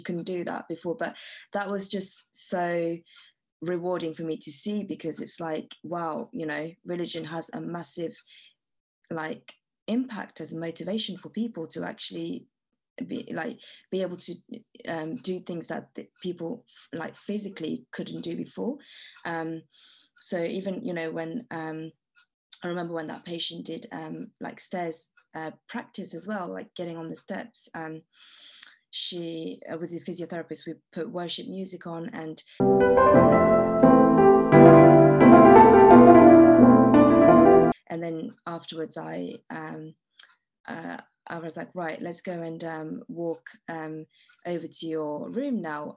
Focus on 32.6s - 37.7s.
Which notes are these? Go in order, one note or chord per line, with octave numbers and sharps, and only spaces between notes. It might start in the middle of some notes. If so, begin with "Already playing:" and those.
Already playing: C3 G3 B3
B4
C5
D5
C3 F3 A3 C4 E5
E5
E3 A3 C4
G4
D3 G3 B3 E4
F4
E4
B2 A3 C4 E4
F4
G4
A4
G4
B2 B3 F4
F4
E4
D4
E4
B2 A3 C4
D4
E4
E4
E3 B3 F4
G4